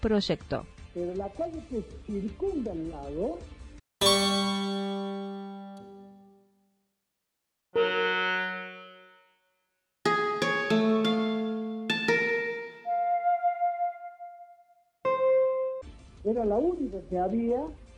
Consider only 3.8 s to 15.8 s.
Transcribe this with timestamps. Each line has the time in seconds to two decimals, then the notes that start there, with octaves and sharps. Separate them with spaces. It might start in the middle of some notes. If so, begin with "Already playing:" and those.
4.02 G3 C#6
7.76 F#3 A#4
10.05 G#4
10.42 C#5
10.70 A3
11.05 F5
11.90 A5
12.08 A#4
12.86 F5
15.05 C5